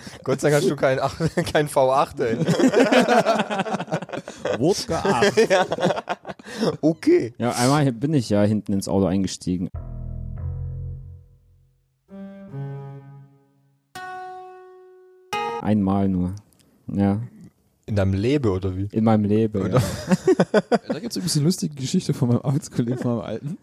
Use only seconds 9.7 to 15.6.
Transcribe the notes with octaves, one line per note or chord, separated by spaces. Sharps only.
E1
F1
G3
C#3
F#4
A#3 G#4